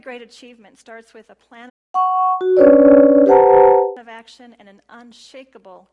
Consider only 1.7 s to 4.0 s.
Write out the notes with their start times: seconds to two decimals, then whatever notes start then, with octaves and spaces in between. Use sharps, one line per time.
1.94 F#5 C#6
2.41 F#4
2.57 C#4 D4 B4 C#5 D5
3.26 G4 B4 C5 F#5 A5 A#5